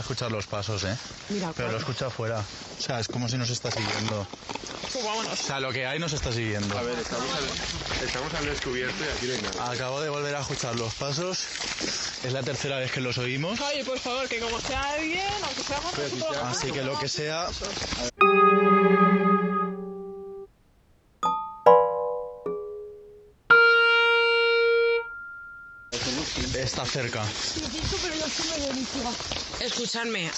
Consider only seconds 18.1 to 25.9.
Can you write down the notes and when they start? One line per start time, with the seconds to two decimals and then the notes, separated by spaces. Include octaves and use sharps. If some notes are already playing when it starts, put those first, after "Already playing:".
18.21 F#3 G3 G4 G#4 D#6
21.23 A5 D#6
21.66 B4 D5 F5 G#5 B5 C6
22.46 G#4
23.51 A#4 F6